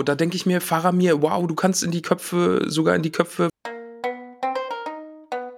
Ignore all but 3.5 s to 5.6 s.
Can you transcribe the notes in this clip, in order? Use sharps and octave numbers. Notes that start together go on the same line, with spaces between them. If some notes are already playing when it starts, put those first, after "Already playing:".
A#3
B3
C4
C5
A#4
D#4
B3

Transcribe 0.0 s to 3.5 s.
Da denke ich mir, Faramir, wow, du kannst in die Köpfe, sogar in die Köpfe